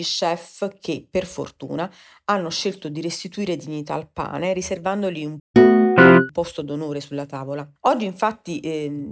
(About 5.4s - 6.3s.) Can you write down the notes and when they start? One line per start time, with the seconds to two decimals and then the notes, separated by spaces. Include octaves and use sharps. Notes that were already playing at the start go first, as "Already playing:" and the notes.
5.56 A3 B3 F#4
5.98 C3 F3 E4 F4 F#6